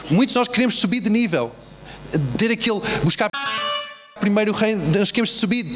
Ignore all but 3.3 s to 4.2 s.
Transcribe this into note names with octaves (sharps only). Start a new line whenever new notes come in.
C#4
A3
D5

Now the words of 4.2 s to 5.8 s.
primeiro o reino, nós queremos subir